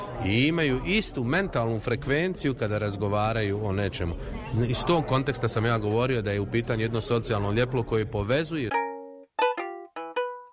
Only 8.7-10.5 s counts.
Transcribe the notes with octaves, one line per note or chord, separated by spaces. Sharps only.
C#4 A#4
B4 A5
F4 G4
E3
B4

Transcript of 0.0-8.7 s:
i imaju istu mentalnu frekvenciju kada razgovaraju o nečemu. Iz tog konteksta sam ja govorio da je u pitanju jedno socijalno ljeplo koje povezuje